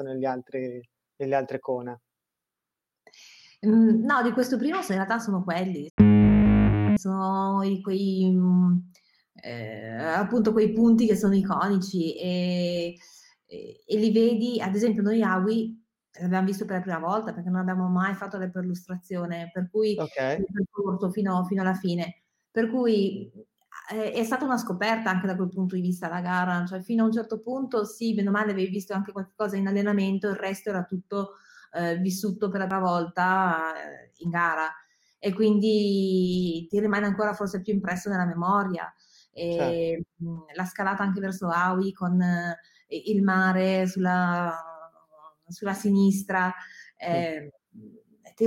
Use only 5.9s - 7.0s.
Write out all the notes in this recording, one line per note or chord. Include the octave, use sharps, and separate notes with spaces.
G#2 G#3
G#1
G#1
G#2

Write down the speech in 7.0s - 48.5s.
sono i, quei, mm, eh, appunto quei punti che sono iconici e, e, e, li vedi, ad esempio noi Awi l'abbiamo visto per la prima volta perché non abbiamo mai fatto la perlustrazione, per cui okay. il percorso fino, fino, alla fine. Per cui è, è, stata una scoperta anche da quel punto di vista la gara, cioè fino a un certo punto sì, bene o male avevi visto anche qualcosa in allenamento, il resto era tutto eh, vissuto per la prima volta eh, in gara e quindi ti rimane ancora forse più impresso nella memoria. E, certo. La scalata anche verso Aui con eh, il mare sulla sulla sinistra. Eh, ti